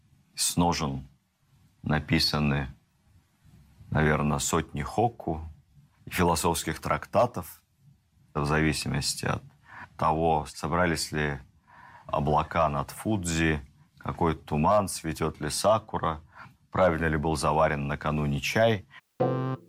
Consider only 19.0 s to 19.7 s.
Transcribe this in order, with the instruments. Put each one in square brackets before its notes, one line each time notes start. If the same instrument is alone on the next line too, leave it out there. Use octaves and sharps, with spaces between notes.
[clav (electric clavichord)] A2 F3 B3 [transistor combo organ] C3